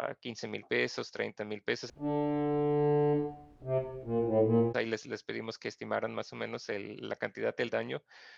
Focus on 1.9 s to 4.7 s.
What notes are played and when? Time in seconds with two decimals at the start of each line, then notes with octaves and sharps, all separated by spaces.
1.98 D3
3.63 C3
4.04 A#2
4.24 A2
4.44 A#2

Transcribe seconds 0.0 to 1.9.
15 mil pesos, 30 mil pesos.